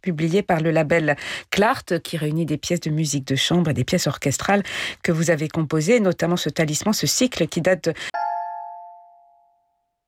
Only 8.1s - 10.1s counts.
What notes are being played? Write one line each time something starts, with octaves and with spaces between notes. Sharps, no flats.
F5 G#5 A5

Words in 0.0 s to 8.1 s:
publié par le label Clart, qui réunit des pièces de musique de chambre et des pièces orchestrales que vous avez composées, notamment ce Talisman, ce cycle qui date